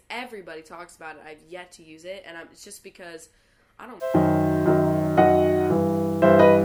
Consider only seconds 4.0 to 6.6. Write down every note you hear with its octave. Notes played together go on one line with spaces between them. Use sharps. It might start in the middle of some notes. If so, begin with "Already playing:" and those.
Already playing: C5 E5
F#2 D#3 F#3
F#2 D#3 F#3
F#2 D#3 F#3 D#5 F#5
G2 E3
G2 E3 C5 E5
B4 D#5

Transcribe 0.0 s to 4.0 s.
Everybody talks about it. I've yet to use it, and I'm, it's just because I don't